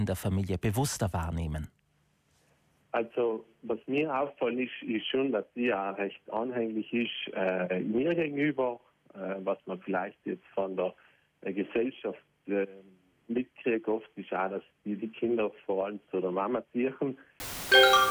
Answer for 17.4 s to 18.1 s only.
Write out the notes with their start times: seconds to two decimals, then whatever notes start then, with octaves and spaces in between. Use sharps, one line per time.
17.72 G4 C5 G5 G6
17.83 F6
17.93 D6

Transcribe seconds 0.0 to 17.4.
der Familie bewusster wahrnehmen? Also, was mir auffällt, ist, ist schon, dass sie ja recht anhänglich ist äh, mir gegenüber, äh, was man vielleicht jetzt von der äh, Gesellschaft äh, mitkriegt. Oft ist auch, dass die, die Kinder vor allem zu der Mama ziehen.